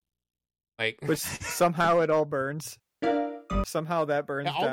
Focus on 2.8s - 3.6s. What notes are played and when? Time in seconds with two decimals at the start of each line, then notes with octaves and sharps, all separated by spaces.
3.02 D4 E4 A#4 D5 F5
3.50 G1 G3 D5 D#6